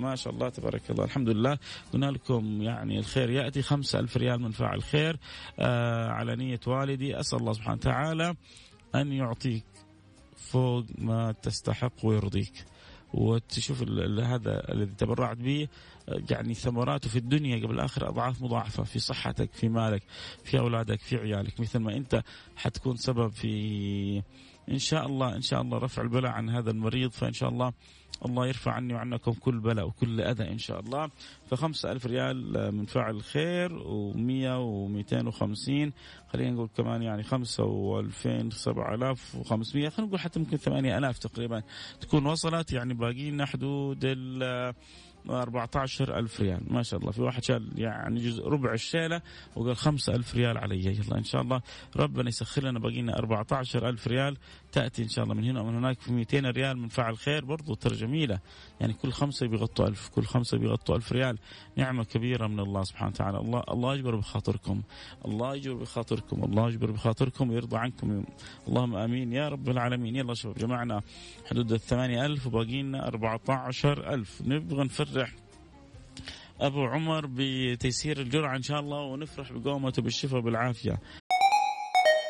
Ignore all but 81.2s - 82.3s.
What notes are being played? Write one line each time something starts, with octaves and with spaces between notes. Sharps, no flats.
F#5
G5
G#5
F#5
D#5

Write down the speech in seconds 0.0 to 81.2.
ما شاء الله تبارك الله. الحمد لله. قلنا لكم يعني الخير يأتي خمسة ألف ريال من فاعل خير. آه على نية والدي أسأل الله سبحانه وتعالى أن يعطيك فوق ما تستحق ويرضيك. وتشوف هذا الذي تبرعت به يعني ثمراته في الدنيا قبل الآخرة أضعاف مضاعفة في صحتك في مالك في أولادك في عيالك. مثل ما أنت حتكون سبب في إن شاء الله إن شاء الله رفع البلاء عن هذا المريض فإن شاء الله الله يرفع عني وعنكم كل بلاء وكل أذى إن شاء الله. فخمسة ألف ريال من فاعل خير ومية ومئتين وخمسين. خلينا نقول كمان يعني خمسة وألفين سبعة آلاف وخمسمية. خلينا نقول حتى ممكن ثمانية آلاف تقريبا تكون وصلت. يعني باقي لنا حدود ال 14 ألف ريال. ما شاء الله. في واحد شال يعني جزء ربع الشيلة وقال 5 ألف ريال علي. يلا إن شاء الله ربنا يسخر لنا باقي لنا 14 ألف ريال. تأتي إن شاء الله من هنا ومن هناك في 200 ريال من فعل خير. برضو ترى جميلة يعني كل خمسة بيغطوا ألف. كل خمسة بيغطوا ألف ريال. نعمة كبيرة من الله سبحانه وتعالى. الله الله يجبر بخاطركم. الله يجبر بخاطركم. الله يجبر بخاطركم ويرضى عنكم. اللهم آمين. يا رب العالمين. يلا شباب جمعنا حدود الثمانية ألف وباقي لنا 14 ألف. نبغى أبو عمر بتيسير الجرعة إن شاء الله ونفرح بقومته بالشفاء وبالعافية.